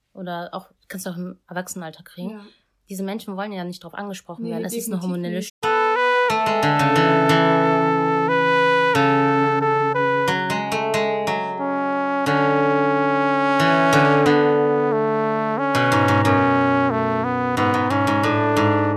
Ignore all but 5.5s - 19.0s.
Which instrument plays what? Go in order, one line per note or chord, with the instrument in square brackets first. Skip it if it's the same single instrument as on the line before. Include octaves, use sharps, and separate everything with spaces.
[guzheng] B3 [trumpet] A4
[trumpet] B4
[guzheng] A3 [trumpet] A4
[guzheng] G#3
D3
C#3
E3
E3
[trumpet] B4
[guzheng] C#3 [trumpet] A4
[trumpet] A4
B4
[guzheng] F#3
G#3
A3
G#3
F#3
[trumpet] C#4
[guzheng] D3 [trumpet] C#4
[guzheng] E3
D3
[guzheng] D3 [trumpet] B3
[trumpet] A3
C#4
[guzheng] B2
G#2
G#2
[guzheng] F#2 [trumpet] C#4
[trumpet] A3
B3
[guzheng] G#2 [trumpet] B3
[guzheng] G#2
[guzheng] G#2 [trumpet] C#4
[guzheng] G#2
[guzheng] A2 [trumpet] D4
[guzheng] G#2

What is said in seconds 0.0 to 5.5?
oder auch, kannst du auch im Erwachsenenalter kriegen, diese Menschen wollen ja nicht drauf angesprochen Nee, werden. Es ist eine hormonelle nicht.